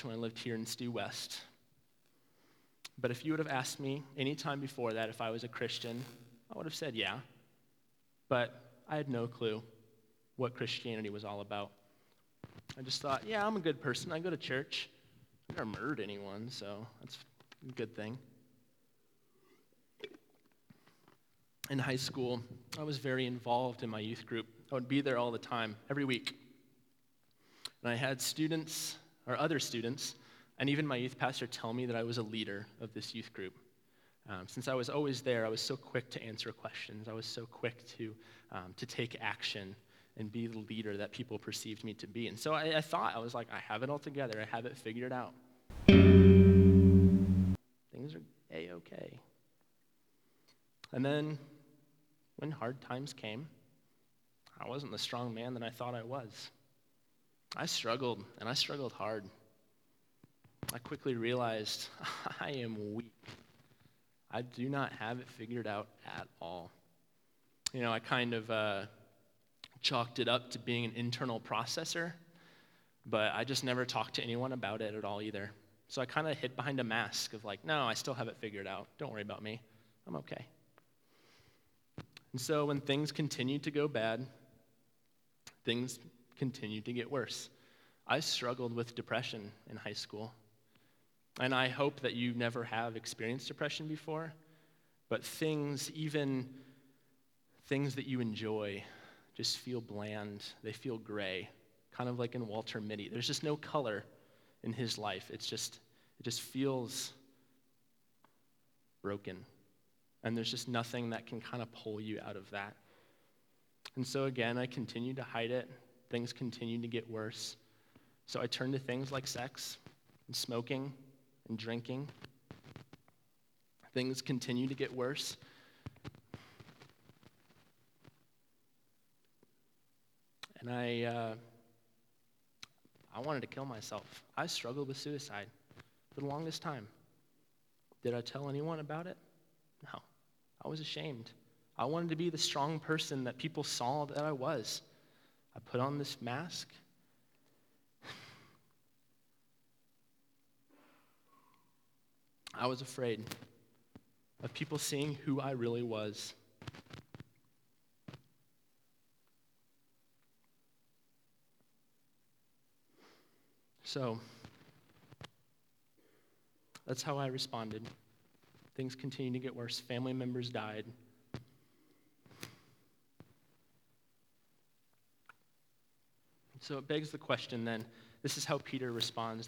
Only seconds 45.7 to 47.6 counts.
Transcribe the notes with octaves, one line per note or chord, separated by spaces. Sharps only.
F#2 G3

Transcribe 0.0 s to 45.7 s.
when I lived here in Stu West. But if you would have asked me any time before that if I was a Christian, I would have said yeah. But I had no clue what Christianity was all about. I just thought, yeah, I'm a good person. I go to church. I never murdered anyone, so that's a good thing. In high school, I was very involved in my youth group. I would be there all the time, every week. And I had students, or other students, and even my youth pastor tell me that I was a leader of this youth group. Um, since I was always there, I was so quick to answer questions. I was so quick to, um, to take action and be the leader that people perceived me to be. And so I, I thought, I was like, I have it all together. I have it figured out.